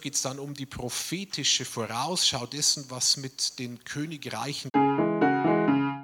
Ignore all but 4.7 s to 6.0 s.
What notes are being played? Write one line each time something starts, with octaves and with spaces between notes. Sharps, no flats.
C#3 G#4
E3 G#3
C#3 F#4
E3 G#3
C#3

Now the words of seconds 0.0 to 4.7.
geht es dann um die prophetische Vorausschau dessen, was mit den Königreichen